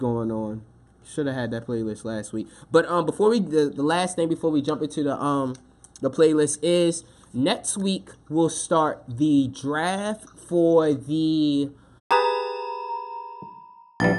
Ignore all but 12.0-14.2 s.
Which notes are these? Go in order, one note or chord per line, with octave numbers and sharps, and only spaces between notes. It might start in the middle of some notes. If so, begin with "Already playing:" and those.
G4 G#4 B4 A#5 B5
A#1 E3 G3 A6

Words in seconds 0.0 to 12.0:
going on. Should have had that playlist last week. But um, before we the, the last thing before we jump into the um the playlist is next week we'll start the draft for the